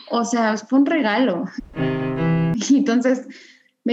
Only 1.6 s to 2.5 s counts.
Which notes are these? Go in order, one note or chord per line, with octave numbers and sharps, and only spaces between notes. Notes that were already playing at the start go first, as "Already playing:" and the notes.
C3 D#3
E3